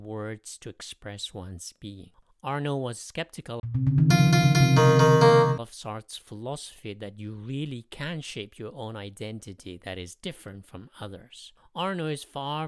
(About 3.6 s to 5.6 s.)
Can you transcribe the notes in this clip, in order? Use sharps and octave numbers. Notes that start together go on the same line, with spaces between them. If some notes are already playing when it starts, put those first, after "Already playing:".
A#2
C3
C#3
D#3
F3 F4
C#3
D#3
F4
C#3
F4
C3
C3 D#3
D#3
A#3